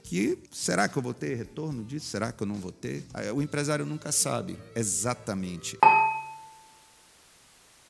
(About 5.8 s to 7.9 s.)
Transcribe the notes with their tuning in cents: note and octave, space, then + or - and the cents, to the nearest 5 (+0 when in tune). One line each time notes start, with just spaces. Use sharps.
A5 +5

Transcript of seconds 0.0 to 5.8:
Que será que eu vou ter retorno disso? Será que eu não vou ter? O empresário nunca sabe exatamente.